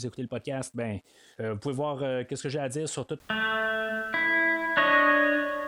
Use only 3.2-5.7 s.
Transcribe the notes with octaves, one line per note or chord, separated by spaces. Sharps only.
A3
E4
D4 C#5 D#5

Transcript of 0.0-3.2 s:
vous écoutez le podcast, ben, euh, vous pouvez voir qu'est-ce que j'ai à dire sur toute